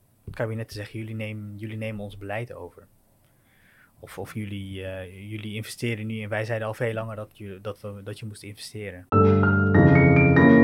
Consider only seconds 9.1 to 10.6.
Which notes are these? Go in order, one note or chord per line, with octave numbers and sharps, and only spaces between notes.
G2 D3 A3 E6
F6
F2 C#3 E3 A#6
C#7
D7
E3 A#3 C#4 E4 A#6